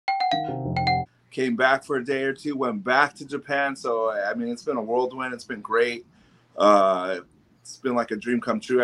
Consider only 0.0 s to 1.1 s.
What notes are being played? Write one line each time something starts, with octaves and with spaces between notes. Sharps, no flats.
G5
F#5
D#3 F5
C3
F1
G5
F#5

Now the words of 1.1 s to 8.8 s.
Came back for a day or two, went back to Japan. So, I mean, it's been a whirlwind. It's been great. Uh, it's been like a dream come true.